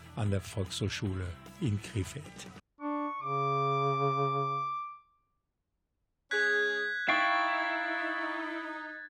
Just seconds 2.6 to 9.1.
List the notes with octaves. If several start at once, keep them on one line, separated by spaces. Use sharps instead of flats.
D4 C#6
C#3 D6
G#3 C#4 G#4 F#6 G#6 B6
D#4 E4 F5 G5 C#6 A6